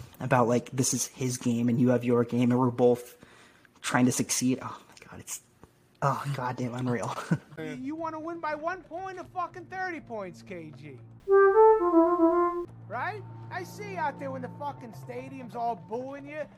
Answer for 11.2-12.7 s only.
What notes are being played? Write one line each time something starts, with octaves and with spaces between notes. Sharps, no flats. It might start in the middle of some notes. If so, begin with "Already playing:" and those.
G4
A4
F4
E4
F4
E4
F4